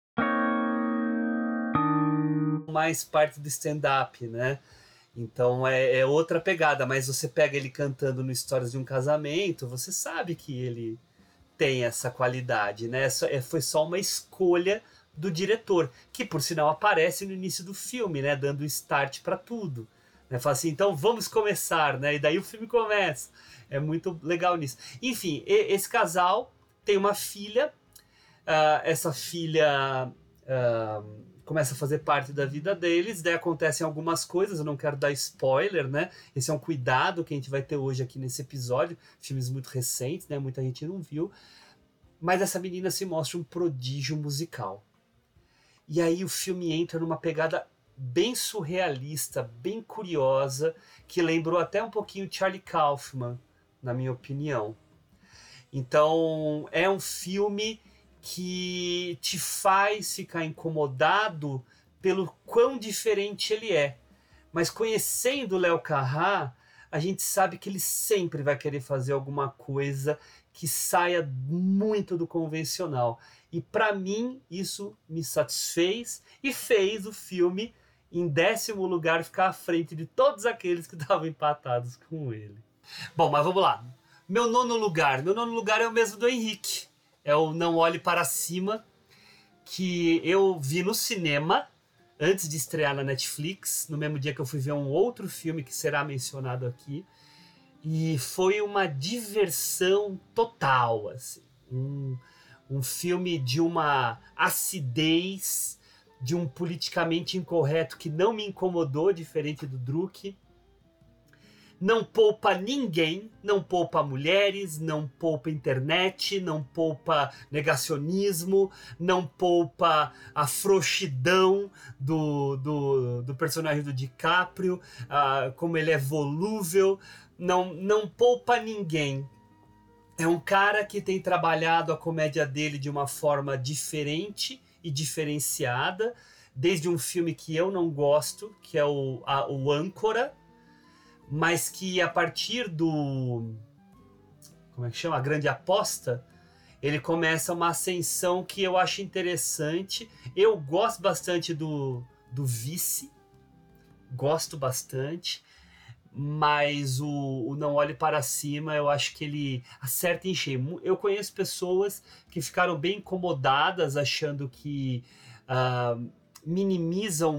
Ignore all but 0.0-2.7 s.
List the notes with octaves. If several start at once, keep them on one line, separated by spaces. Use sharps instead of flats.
A#3 C4 D#4 C#5
D#3 D4 D#6